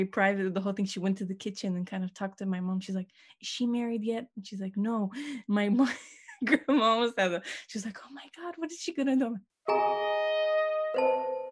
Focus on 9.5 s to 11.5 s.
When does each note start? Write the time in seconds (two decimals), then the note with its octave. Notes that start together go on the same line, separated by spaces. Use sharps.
9.68 G#4 D#5 G#5 A#5
10.94 B4 C5 A5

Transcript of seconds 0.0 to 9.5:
private the whole thing. She went to the kitchen and kind of talked to my mom. She's like, Is she married yet? And she's like, No. My mom, grandma almost had a, she's like, Oh my God, what is she gonna do?